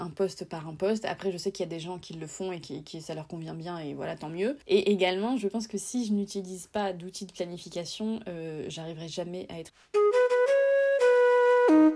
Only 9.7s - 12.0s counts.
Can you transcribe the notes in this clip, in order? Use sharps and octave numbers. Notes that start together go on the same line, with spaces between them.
G#4
B4
B4
C#5
B4
D#4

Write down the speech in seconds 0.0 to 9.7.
un poste par un poste. Après, je sais qu'il y a des gens qui le font et qui, qui, ça leur convient bien et voilà, tant mieux. Et également, je pense que si je n'utilise pas d'outils de planification, j'arriverai jamais à être